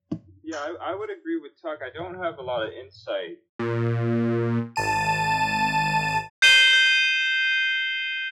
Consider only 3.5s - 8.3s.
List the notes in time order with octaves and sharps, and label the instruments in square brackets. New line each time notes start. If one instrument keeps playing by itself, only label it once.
[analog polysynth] A#2
G#1 A5 D#7
[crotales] G6 C7 D#7 E7 G7
G6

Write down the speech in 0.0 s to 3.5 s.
yeah, I, I would agree with Tuck. I don't have a lot of insight.